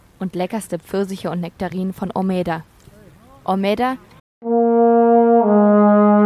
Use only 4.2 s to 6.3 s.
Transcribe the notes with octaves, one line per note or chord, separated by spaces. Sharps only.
A#3
G#3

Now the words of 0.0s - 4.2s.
und leckerste Pfirsiche und Nektarinen von Omeda. Omeda,